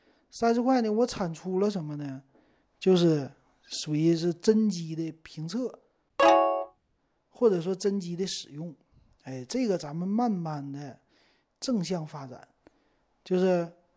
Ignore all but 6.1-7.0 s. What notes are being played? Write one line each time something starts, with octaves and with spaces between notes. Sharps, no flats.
E4 F#4 G#4 C#5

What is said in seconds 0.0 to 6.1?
三十块呢，我产出了什么呢？就是属于是真机的评测，